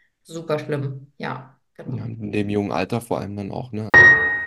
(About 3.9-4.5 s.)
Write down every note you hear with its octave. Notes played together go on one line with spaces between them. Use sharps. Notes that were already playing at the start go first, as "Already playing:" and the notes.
A#6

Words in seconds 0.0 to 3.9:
super schlimm. Ja, Ja, genau. in dem jungen Alter vor allem dann auch, ne?